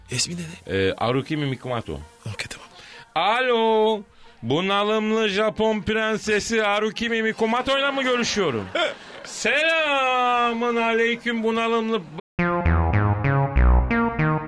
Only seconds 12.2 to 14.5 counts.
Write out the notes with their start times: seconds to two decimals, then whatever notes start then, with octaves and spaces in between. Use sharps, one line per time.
12.39 F3
12.65 E2
12.93 G#2
13.24 C#3
13.56 B1
13.90 A#3
14.19 D#3